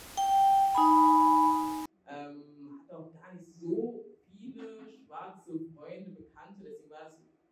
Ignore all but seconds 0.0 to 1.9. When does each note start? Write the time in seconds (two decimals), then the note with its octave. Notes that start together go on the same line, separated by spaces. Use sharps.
0.17 G5
0.75 D#4 G#5 B5